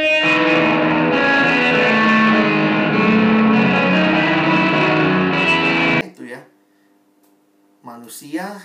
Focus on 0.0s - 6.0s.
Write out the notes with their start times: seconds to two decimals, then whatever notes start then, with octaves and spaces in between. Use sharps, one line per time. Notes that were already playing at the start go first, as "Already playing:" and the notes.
Already playing: D#4
0.23 E3
0.53 E2
0.83 E2
1.13 E2 C#4
1.43 E2 B3
1.73 D#3 A3
2.03 D#3
2.28 F#3
2.33 D#3 G#3
2.63 E2
2.93 F#2 A3
3.23 C#3
3.52 F#2 B3
3.73 C#4
3.83 F#2
3.93 D#4
4.13 D#3 E4
4.43 F#2 E4
4.73 D#3 F#4
5.03 F#2
5.33 E2 E4
5.63 C#3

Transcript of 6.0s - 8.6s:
itu ya? Manusia